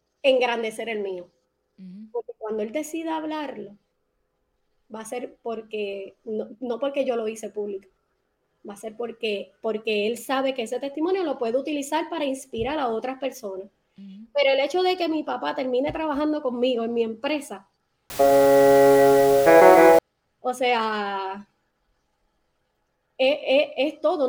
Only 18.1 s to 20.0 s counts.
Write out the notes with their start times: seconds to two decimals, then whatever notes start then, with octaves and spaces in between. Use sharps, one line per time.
18.20 C#3
19.46 E3
19.61 F#3
19.77 E3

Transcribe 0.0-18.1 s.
engrandecer el mío. Porque cuando él decida hablarlo, va a ser porque, no, porque yo lo hice público, va a ser porque, porque él sabe que ese testimonio lo puede utilizar para inspirar a otras personas. Pero el hecho de que mi papá termine trabajando conmigo en mi empresa,